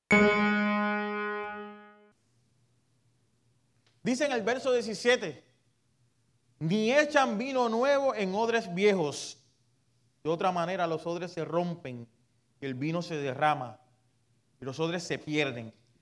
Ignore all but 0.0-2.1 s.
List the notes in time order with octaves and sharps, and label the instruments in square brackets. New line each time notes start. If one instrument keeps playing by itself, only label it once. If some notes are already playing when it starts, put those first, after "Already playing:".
[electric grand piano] G#3 C#7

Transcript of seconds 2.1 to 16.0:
Dice en el verso 17, ni echan vino nuevo en odres viejos. De otra manera los odres se rompen y el vino se derrama y los odres se pierden.